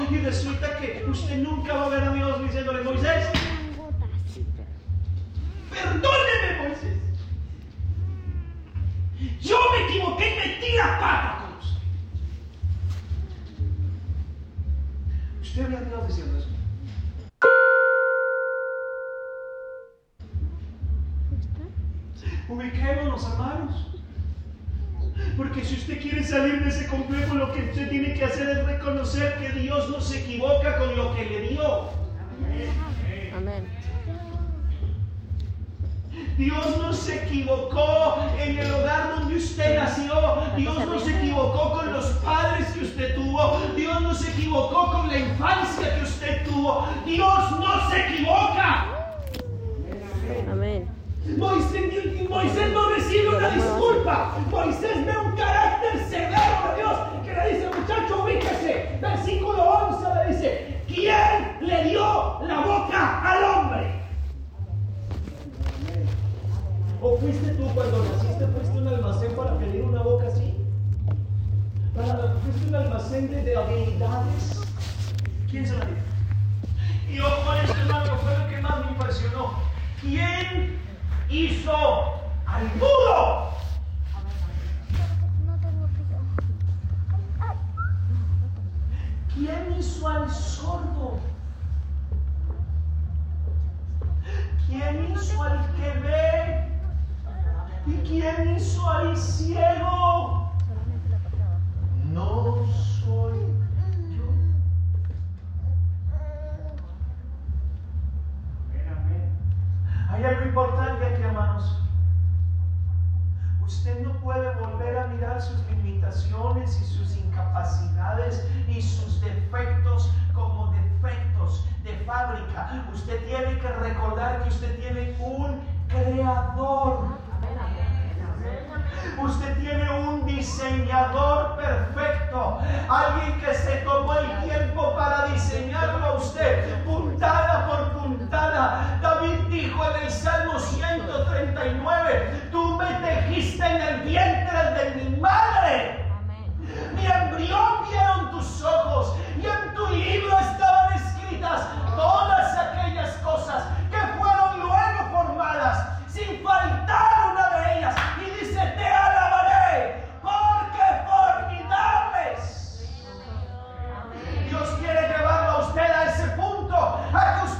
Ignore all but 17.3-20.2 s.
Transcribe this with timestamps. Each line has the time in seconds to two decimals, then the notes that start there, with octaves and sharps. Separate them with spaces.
17.42 A#4 C5 C6 F6 F#6